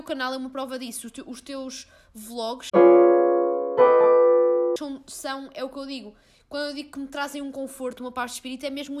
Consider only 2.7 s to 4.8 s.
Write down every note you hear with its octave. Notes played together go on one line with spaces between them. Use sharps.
C#4 F4 G#4 B4 C#5 D5
A4 B4 D#5 G5 D6
A5 D6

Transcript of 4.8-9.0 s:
são, são, é o que eu digo. Quando eu digo que me trazem um conforto, uma paz de espírito, é mesmo